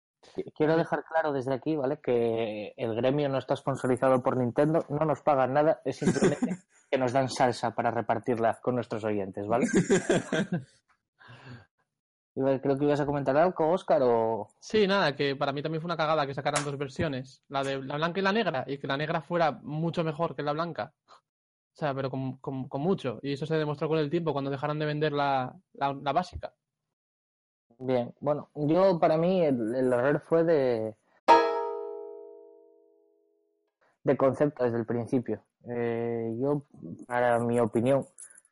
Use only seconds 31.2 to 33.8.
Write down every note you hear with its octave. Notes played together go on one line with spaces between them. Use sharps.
E4 G#4 A#4 E5 A#5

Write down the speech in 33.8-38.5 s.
de concepto desde el principio. Eh, yo, para mi opinión,